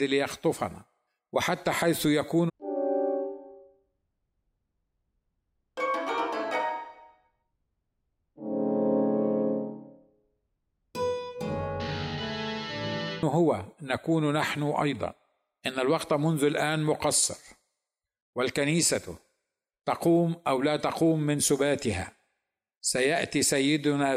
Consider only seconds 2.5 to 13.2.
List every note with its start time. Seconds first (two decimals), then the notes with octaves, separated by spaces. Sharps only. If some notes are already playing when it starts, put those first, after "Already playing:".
2.62 C#4 D4 F#4 G4 C#5
5.77 C5 C#6
5.94 C#4 E4
6.07 F#4 G4 A#4
6.18 E4 F4
6.32 C#3 A3 E4
6.51 D#5 F#5 G5 A#5
8.38 C#3 F3 A3 C4 C#4 D#4
10.95 B4
11.41 F#1 F2 D#3 G#3 C#5
11.81 D#2 D3
12.19 A3 B4 G#5
12.69 A1 G3 D4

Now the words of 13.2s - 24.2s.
هو نكون نحن أيضا. إن الوقت منذ الآن مقصر. والكنيسة تقوم أو لا تقوم من سباتها. سيأتي سيدنا